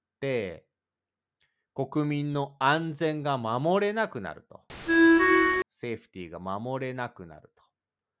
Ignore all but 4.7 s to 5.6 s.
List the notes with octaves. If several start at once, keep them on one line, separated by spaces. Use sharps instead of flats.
E4
F#4